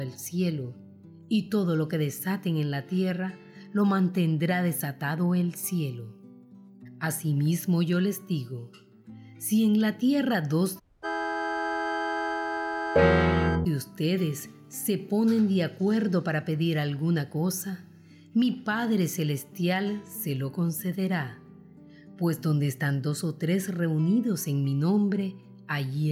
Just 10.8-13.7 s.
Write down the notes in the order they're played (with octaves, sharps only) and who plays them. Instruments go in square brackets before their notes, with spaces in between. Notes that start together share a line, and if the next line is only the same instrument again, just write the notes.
[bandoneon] E4 G#4 G6
[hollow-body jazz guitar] E2 [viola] F3 F#3 [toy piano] A#4 C#5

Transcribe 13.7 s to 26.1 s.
de ustedes se ponen de acuerdo para pedir alguna cosa, mi Padre Celestial se lo concederá. Pues donde están dos o tres reunidos en mi nombre, allí